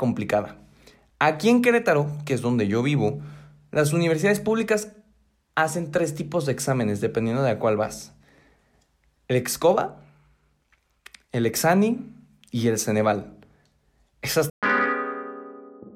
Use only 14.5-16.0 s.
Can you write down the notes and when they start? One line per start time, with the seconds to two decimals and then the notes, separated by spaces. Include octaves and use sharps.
14.63 G#3 B3 C#4 G4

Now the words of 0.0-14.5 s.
complicada. Aquí en Querétaro, que es donde yo vivo, las universidades públicas hacen tres tipos de exámenes dependiendo de a cuál vas. El Excoba, el Exani y el Ceneval. Esas